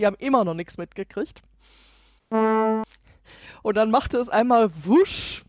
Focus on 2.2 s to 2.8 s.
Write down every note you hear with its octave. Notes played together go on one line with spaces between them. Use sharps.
A3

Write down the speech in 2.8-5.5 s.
Und dann machte es einmal wusch.